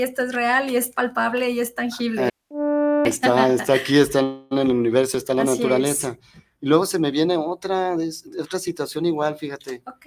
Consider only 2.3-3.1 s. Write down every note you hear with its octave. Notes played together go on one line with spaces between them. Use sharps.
D4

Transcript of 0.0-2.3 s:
esto es real y es palpable y es tangible.